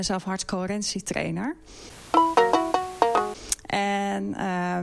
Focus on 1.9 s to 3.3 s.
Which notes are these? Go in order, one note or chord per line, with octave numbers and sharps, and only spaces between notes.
E4 B5
F#3 A#3 A#4
E4 F#4
F#4
A#3
G#3 F#4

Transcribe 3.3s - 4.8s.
En uh,